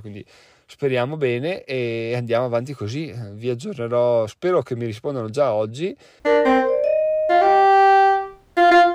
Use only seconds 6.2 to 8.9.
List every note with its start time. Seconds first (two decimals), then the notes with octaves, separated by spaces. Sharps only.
6.25 D4 A#4
6.40 A#4
6.45 C4
6.54 C5
6.69 D5
6.84 D#5
7.29 F4
7.41 G4
8.57 F4
8.71 F4